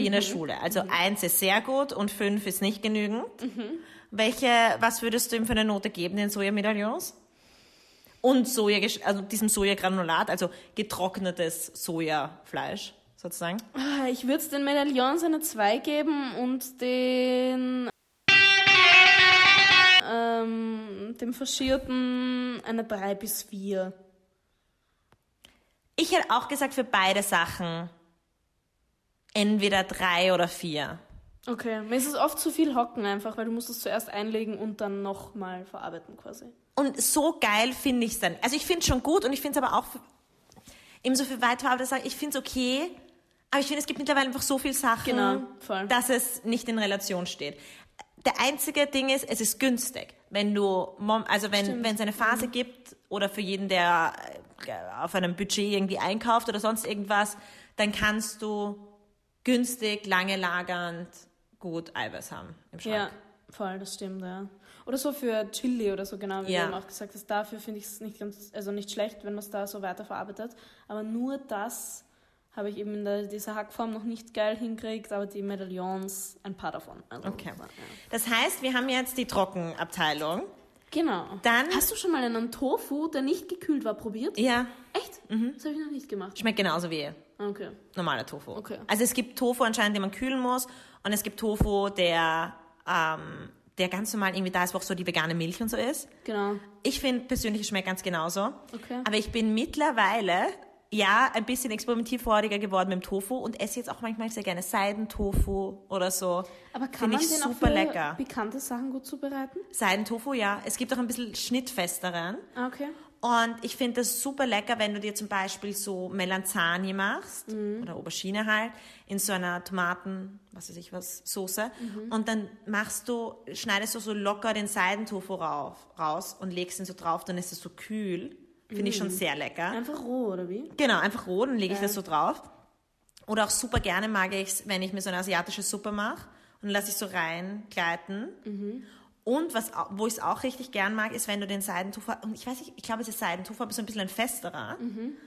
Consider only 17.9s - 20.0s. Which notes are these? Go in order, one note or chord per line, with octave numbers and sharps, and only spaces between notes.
G4
G4
F#4
F4
F#4
G4
F#4
F#4
G4
G4
F#4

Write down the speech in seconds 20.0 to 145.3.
ähm, dem Faschierten eine 3 bis 4. Ich hätte auch gesagt, für beide Sachen entweder drei oder vier. Okay, mir ist es oft zu viel Hocken einfach, weil du musst es zuerst einlegen und dann nochmal verarbeiten quasi. Und so geil finde ich es dann. Also ich finde es schon gut und ich finde es aber auch ebenso für weiterverarbeitete Sachen, ich finde es okay, aber ich finde, es gibt mittlerweile einfach so viel Sachen, Genau, dass es nicht in Relation steht. Der einzige Ding ist, es ist günstig. Wenn du, also wenn Stimmt. wenn es eine Phase gibt oder für jeden, der äh, auf einem Budget irgendwie einkauft oder sonst irgendwas, dann kannst du günstig, lange lagernd gut Eiweiß haben im Schrank. Ja, voll, das stimmt, ja. Oder so für Chili oder so, genau, wie Ja. du eben auch gesagt hast. Dafür finde ich es nicht ganz, also nicht schlecht, wenn man es da so weiterverarbeitet. Aber nur das habe ich eben in der, dieser Hackform noch nicht geil hinkriegt, aber die Medaillons, ein paar davon. Also, Okay. Ja. Das heißt, wir haben jetzt die Trockenabteilung. Genau. Dann- Hast du schon mal einen Tofu, der nicht gekühlt war, probiert? Ja, Echt? Das habe ich noch nicht gemacht. schmeckt genauso wie Okay. normaler Tofu. Okay. Also es gibt Tofu anscheinend, den man kühlen muss und es gibt Tofu, der, ähm, der ganz normal irgendwie da ist, wo auch so die vegane Milch und so ist. Genau. Ich finde persönlich, es schmeckt ganz genauso. Okay. Aber ich bin mittlerweile ja ein bisschen experimentierfreudiger geworden mit dem Tofu und esse jetzt auch manchmal sehr gerne Seidentofu oder so. Aber kann Finde man ich den auch super für lecker. bekannte Sachen gut zubereiten? Seidentofu, ja. Es gibt auch ein bisschen schnittfesteren. Ah, okay. Und ich finde das super lecker, wenn du dir zum Beispiel so Melanzani machst oder Aubergine halt in so einer Tomaten, was weiß ich was, Soße. Und dann machst du, schneidest du so locker den Seidentofu rauf, raus und legst ihn so drauf, dann ist es so kühl. Finde ich schon sehr lecker. Einfach roh, oder wie? Genau, einfach roh, dann lege ich das so drauf. Oder auch super gerne mag ich es, wenn ich mir so eine asiatische Suppe mache und lasse ich so reingleiten. Und was, wo ich es auch richtig gern mag, ist, wenn du den Seidentofu, und ich weiß nicht, ich glaube, es ist Seidentofu, aber so ein bisschen ein festerer.